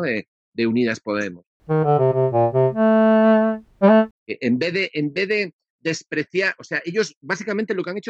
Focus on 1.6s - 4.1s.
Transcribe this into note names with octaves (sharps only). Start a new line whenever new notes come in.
D#3
D3
C3
C3
A#2
C3
A3
G3
A3